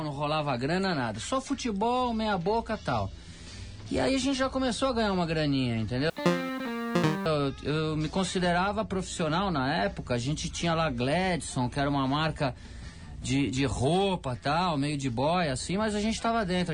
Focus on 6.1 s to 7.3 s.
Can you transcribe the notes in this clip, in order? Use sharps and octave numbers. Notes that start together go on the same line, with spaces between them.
D4
F3 C4
C4
A#3
F3
D#3 G3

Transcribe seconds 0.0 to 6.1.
não rolava grana, nada. Só futebol, meia boca tal. E aí a gente já começou a ganhar uma graninha, entendeu?